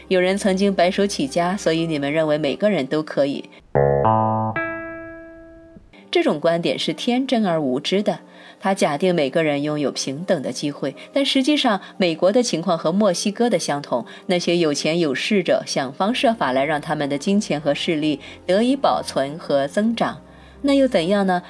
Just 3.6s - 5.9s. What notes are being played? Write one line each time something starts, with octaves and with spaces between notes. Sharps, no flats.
C#2
A2
E4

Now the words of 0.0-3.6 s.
有人曾经白手起家，所以你们认为每个人都可以。